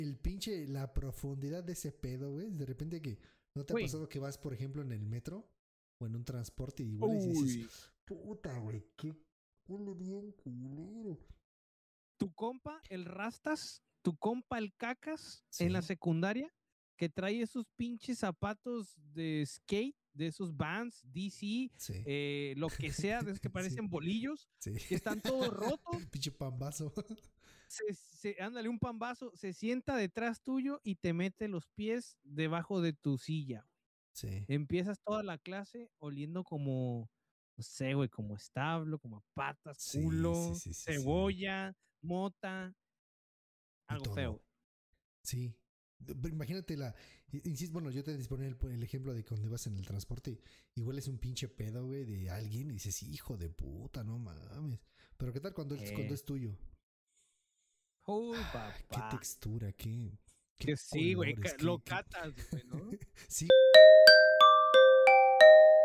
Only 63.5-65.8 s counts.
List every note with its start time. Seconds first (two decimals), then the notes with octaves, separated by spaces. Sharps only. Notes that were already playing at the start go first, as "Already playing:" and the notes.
Already playing: C5
63.74 D#5
64.07 G6
64.41 D6
64.74 C5
65.07 G5
65.41 D#5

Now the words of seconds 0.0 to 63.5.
el pinche, la profundidad de ese pedo, güey, de repente que, ¿no te ha pasado que vas, por ejemplo, en el metro o en un transporte y igual y dices, puta, güey, qué huele bien culero. Tu compa, el Rastas, tu compa, el Cacas, en la secundaria, que trae esos pinches zapatos de skate, de esos bands, DC, eh, lo que sea, de esos que parecen bolillos, que están todos rotos. Pinche pambazo. Se, ándale, un pambazo, se sienta detrás tuyo y te mete los pies debajo de tu silla. Sí. Empiezas toda la clase oliendo como, no sé, güey, como establo, como patas, culo, cebolla, mota, algo feo. Sí, Imagínate la. Insisto, bueno, yo te disponía el, el, ejemplo de cuando vas en el transporte, igual es un pinche pedo, güey, de alguien y dices, hijo de puta, no mames. Pero ¿qué tal cuando, es, cuando es tuyo? Uy, papá. Qué textura, qué. que sí, güey, lo catas, güey, ¿no? sí,